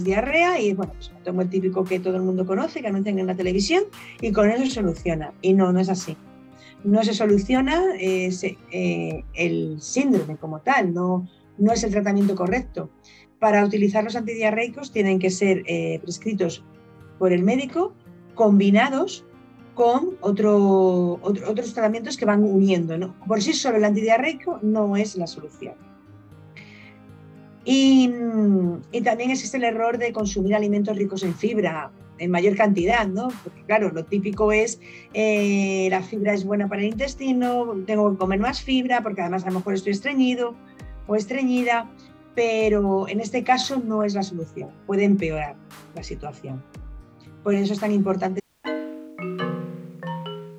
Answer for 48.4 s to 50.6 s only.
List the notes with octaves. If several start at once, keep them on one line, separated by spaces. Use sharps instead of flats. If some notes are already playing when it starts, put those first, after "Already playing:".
C4 D#4 A#4 D#5
F3 F#4
D3 D#3 F3 B3 A#4 D6
E3 A#5
G#4